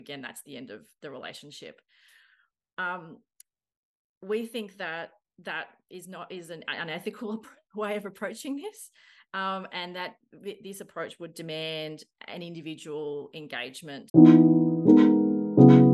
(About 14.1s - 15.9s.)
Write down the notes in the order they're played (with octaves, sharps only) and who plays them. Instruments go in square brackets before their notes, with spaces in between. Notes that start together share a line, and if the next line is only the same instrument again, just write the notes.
[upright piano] E3 B3 D#4
G#3 B3 D#4 A#4
C#3 F#3 B3 E4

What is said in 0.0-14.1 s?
again. That's the end of the relationship. Um, we think that that is not is an unethical way of approaching this. Um, and that this approach would demand an individual engagement